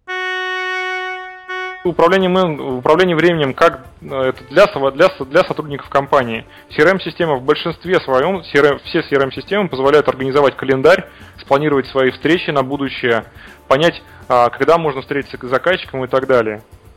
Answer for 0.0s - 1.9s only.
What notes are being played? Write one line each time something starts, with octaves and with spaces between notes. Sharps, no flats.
F#4
F#4